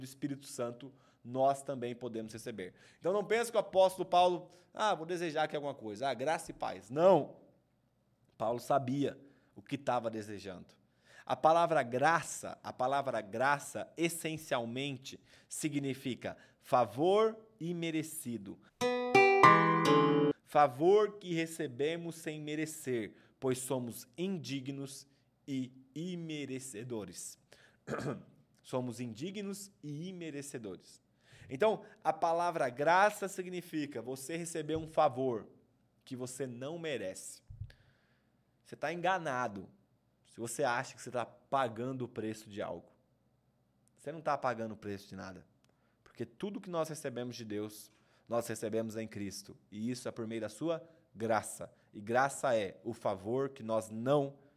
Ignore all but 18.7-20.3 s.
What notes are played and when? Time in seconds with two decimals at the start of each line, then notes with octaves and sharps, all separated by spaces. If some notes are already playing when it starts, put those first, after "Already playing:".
18.81 B3
19.15 G4
19.43 E3 G#3 C6 D6 B6
19.85 D3 C#4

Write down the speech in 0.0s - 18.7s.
do Espírito Santo. Nós também podemos receber. Então não pense que o apóstolo Paulo, ah, vou desejar aqui alguma coisa, ah, graça e paz. Não. Paulo sabia o que estava desejando. A palavra graça, a palavra graça essencialmente significa favor imerecido,